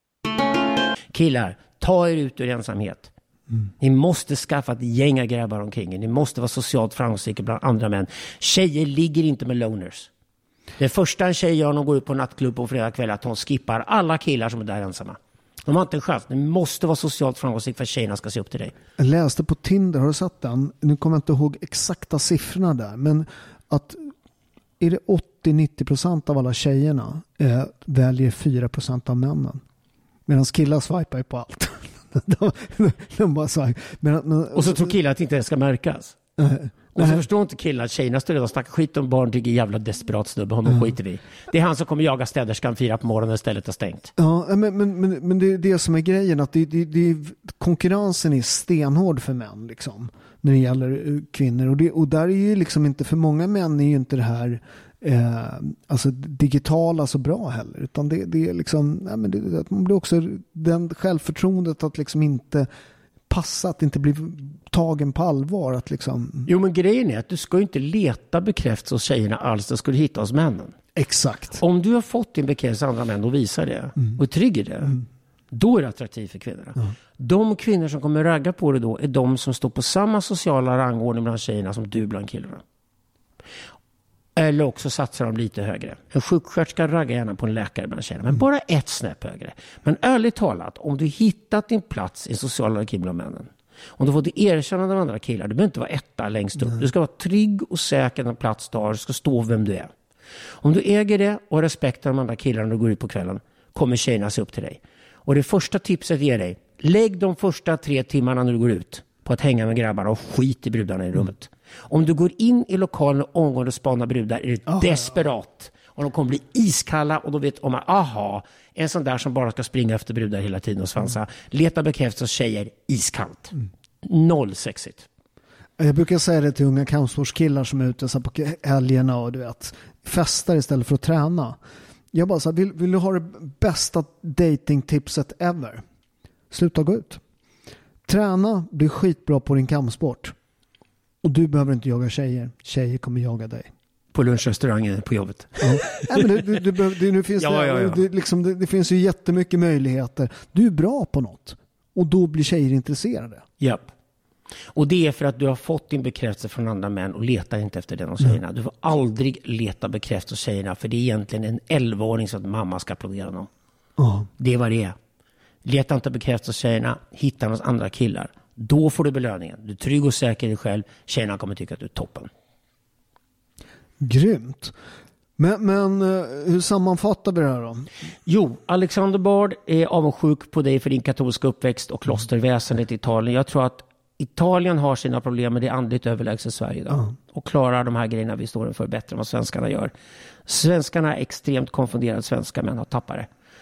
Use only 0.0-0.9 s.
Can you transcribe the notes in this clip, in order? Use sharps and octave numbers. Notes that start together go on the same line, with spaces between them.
A3
C#4
F4
C5